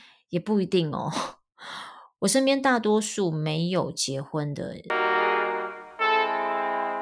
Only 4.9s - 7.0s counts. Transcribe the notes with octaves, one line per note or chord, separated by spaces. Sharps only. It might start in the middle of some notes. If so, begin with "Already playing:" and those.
Already playing: G3 A#3 D#4 F#4
G#4
G#3 C4 E4 A4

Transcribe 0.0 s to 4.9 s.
也不一定哦。我身边大多数没有结婚的